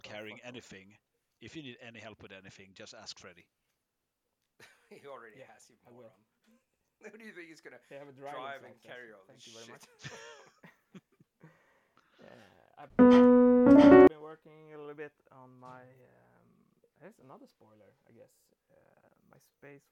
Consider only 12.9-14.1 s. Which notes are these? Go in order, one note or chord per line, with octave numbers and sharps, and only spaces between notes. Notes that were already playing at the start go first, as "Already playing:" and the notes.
B3
C#4
D4
C#4
F#4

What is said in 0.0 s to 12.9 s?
fuck off, carrying fuck off. anything, if you need any help with anything, just ask Freddy. he already Yeah, has you, I will. moron. Who do you think he's gonna have a drive and carry all Thank this you very shit? Uh, I've